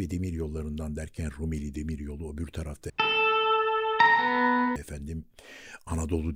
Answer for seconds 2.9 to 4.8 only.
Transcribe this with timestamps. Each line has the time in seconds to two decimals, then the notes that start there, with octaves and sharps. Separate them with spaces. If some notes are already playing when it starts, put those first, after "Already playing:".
3.00 A4
4.00 A#5
4.18 B3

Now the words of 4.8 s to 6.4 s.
efendim Anadolu